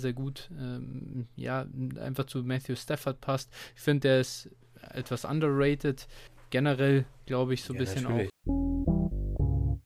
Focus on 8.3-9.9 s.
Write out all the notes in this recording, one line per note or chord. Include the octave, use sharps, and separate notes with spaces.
E1 C#4
D1 E3 G3
G1
C2 G2 A#2 C#3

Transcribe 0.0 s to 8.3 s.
sehr gut ähm, ja, einfach zu Matthew Stafford passt. Ich finde, der ist etwas underrated. Generell glaube ich so ein ja, bisschen natürlich.